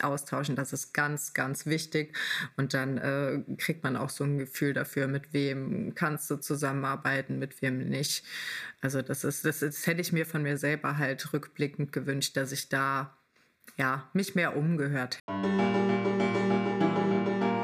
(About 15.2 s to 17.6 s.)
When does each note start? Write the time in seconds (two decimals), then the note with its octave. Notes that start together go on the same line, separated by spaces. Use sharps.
15.28 G2
15.43 G3
15.59 A#2
15.74 G3
15.89 A#2
16.05 G3
16.20 A#2
16.35 G3
16.50 A#2
16.65 G3
16.80 A#2 E3 E4
16.96 G3
17.11 A#2
17.26 G3
17.41 A#2 A#3 A#4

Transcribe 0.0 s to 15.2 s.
austauschen. Das ist ganz, ganz wichtig. Und dann äh, kriegt man auch so ein Gefühl dafür, mit wem kannst du zusammenarbeiten, mit wem nicht. Also das ist, das, das hätte ich mir von mir selber halt rückblickend gewünscht, dass ich da ja mich mehr umgehört